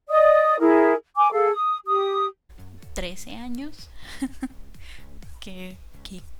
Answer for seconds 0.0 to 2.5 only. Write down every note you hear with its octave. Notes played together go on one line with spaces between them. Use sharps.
D5 D#5 D#6
E4 G#4 A#4
G#5 D6
G#4 A4 F5
D#6
G4 D#6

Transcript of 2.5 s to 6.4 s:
13 años, que, que